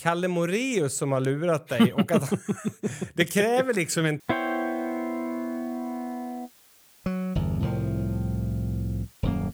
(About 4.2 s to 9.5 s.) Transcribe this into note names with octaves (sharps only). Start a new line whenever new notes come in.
B3 E4 C5 C#5 G5
F#3
G1 E2
C2 A2 F3
D#1 F#2 A#3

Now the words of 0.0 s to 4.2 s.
Kalle Moreus som har lurat dig och att det kräver liksom en